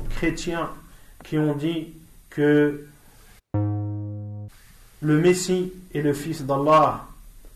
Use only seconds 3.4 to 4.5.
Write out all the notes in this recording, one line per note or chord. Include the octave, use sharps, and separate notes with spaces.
G#2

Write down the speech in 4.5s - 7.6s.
le Messie est le fils d'Allah.